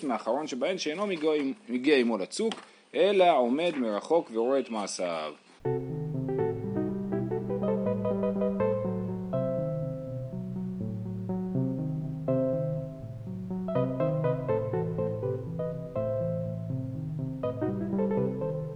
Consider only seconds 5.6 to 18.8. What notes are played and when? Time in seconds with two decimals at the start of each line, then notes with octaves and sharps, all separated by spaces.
5.65 C3 F#4 A4
5.90 D#3
6.14 C3
6.29 G4
6.38 A2 F#4 A4
6.64 G3
6.76 D#4 F#4
6.89 G3
7.12 B2 E4 G4
7.31 F#4 A4
7.38 G3
7.50 G4 B4
7.62 G3 D#5
7.68 A4 C5
7.86 A2 B4 D#5
8.05 B4 D#5
8.11 G3
8.23 B4 D#5
8.36 G3
8.41 B4 D#5
8.60 A2 A4 C5
8.85 F#3
9.09 F#3
9.33 C3 C5 E5
9.58 D#3
9.82 C3
10.07 B2
10.32 F#3
10.56 F#3
10.81 A2
11.06 F#3
11.29 F#3
11.54 C3
11.78 D#3
12.03 C3
12.28 C3 C5 E5
12.53 D#3
12.77 C3
13.02 A2
13.27 F#3
13.50 F#3
13.68 E5
13.75 C3 B4 D#5
14.00 D#3 C5 E5
14.24 C3 B4 D#5
14.48 A2 A4 C5
14.73 E3 F#4 A4
14.98 A2 A4 C5
15.23 C3 G4 B4
15.47 E3
15.59 B4 D#5
15.72 C3
15.96 A2 C5 E5
16.20 E3
16.46 A2
16.70 C3
16.95 D#3
17.19 C3
17.43 A2 B4 D#5
17.62 D#4 F#4
17.68 G3
17.81 E4
17.93 G3
17.99 A4 C5
18.11 A4
18.17 C3 G4 B4
18.41 D#3 A4 C5